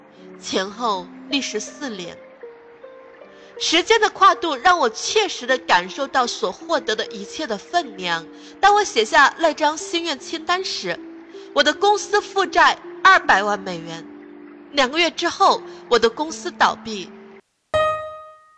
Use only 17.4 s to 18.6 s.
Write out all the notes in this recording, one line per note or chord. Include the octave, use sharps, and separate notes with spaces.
D#5